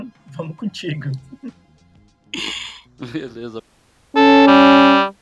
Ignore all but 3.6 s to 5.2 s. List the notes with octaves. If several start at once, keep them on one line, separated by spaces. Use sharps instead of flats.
C#4 A4
G3